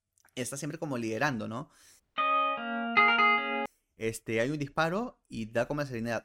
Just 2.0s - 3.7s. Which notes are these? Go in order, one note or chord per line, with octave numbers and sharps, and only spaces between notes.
C#4 D#5
A#3
A#3 G#4
A#4
G#4
C#4